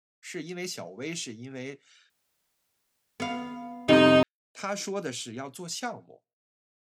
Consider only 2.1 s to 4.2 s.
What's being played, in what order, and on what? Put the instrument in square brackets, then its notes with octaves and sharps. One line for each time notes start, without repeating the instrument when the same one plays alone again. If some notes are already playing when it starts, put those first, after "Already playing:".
[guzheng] B3 F5
[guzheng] F2 C3 G3 [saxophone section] D#4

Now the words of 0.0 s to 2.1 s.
是因为小薇是因为